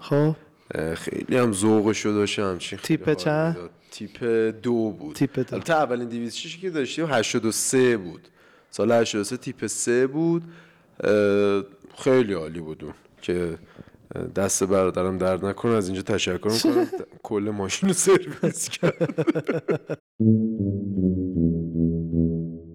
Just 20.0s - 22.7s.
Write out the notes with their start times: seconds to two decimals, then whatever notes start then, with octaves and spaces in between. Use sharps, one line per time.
20.20 A2
20.58 G2
20.97 F#2
21.35 E2
21.74 E2
22.12 E2